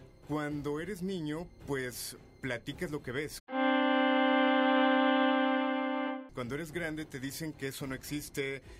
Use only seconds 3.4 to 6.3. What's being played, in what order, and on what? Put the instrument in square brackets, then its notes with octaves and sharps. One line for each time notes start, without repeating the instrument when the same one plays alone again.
[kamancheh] C4 D4